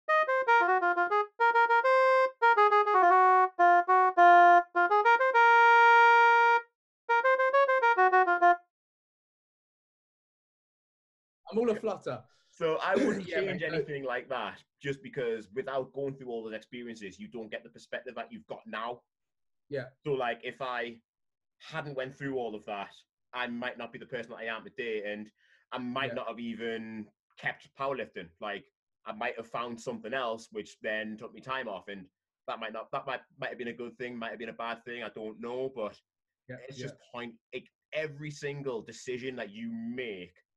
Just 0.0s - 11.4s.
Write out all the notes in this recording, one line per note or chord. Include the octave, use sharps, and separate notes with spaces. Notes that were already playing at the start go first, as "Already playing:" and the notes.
D#5
C5
A#4
F4
F#4
F4
F4
G#4
A#4
A#4
A#4
C5
A#4
G#4
G#4
G#4
F#4
F4
F#4
F4
F#4
F4
F4
G#4
A#4
C5
A#4
A#4
C5
C5
C#5
C5
A#4
F#4
F#4
F4
F4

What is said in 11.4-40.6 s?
I'm all a flutter. So I wouldn't Yeah, change anything like that just because without going through all those experiences, you don't get the perspective that you've got now. Yeah. So like if I hadn't went through all of that, I might not be the person that I am today and I might Yeah. not have even kept powerlifting. Like I might have found something else which then took me time off and that might not that might might have been a good thing, might have been a bad thing, I don't know, but Yeah, it's yeah. just point it, every single decision that you make